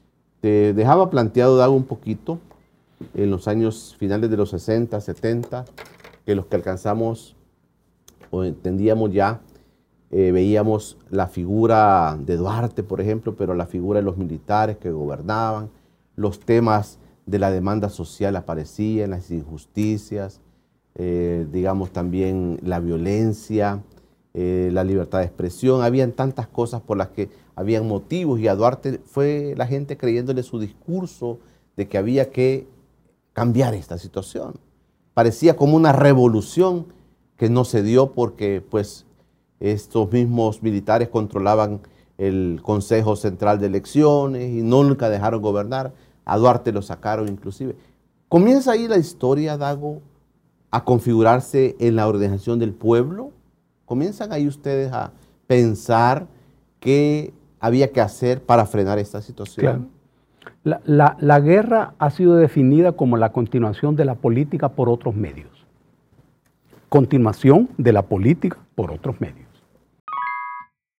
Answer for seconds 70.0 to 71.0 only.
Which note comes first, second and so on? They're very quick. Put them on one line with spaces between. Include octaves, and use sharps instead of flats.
D#6 C#6 B5 G#6 C7